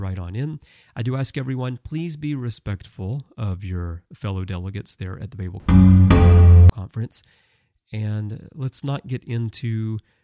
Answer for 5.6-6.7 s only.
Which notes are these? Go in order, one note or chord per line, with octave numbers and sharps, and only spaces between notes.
F#2
F2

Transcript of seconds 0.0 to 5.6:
right on in. I do ask everyone, please be respectful of your fellow delegates there at the Babel